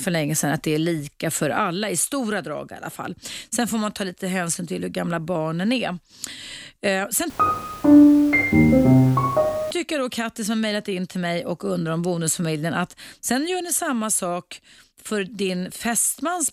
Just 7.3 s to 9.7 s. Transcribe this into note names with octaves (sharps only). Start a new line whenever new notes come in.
D#6
D4
C7
D#2
C4
C3
C#6
D#5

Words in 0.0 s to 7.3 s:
för länge sedan, att det är lika för alla stora drag i alla fall. Sen får man ta lite hänsyn till hur gamla barnen är. Eh, sen